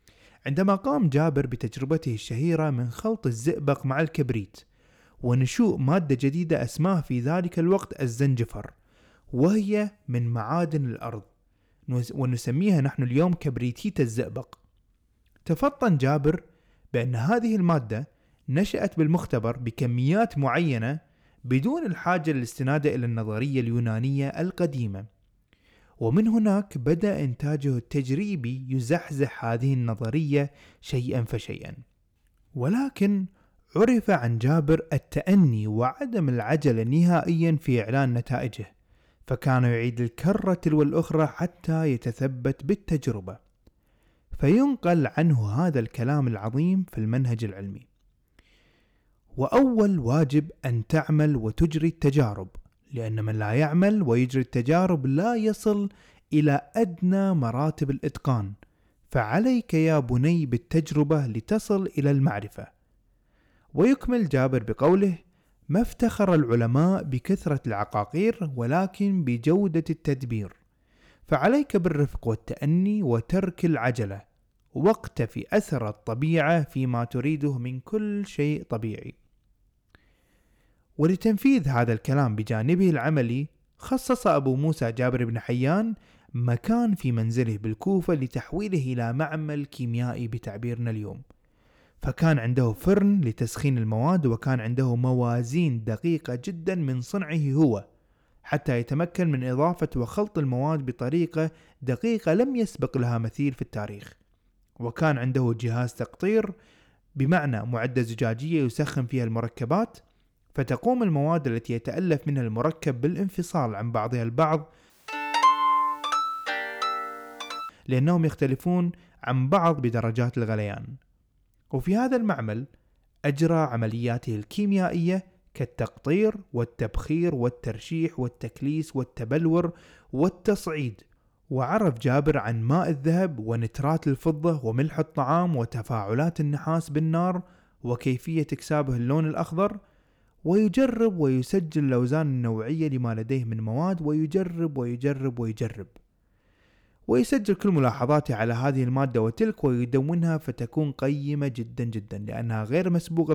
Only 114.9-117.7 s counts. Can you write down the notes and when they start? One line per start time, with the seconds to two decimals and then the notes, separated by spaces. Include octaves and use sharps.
115.08 D4 A4
115.34 A#5
115.43 C6
116.04 D6
116.12 E6
116.46 A#3 D4 G4
116.82 E6
117.40 D6
117.50 E6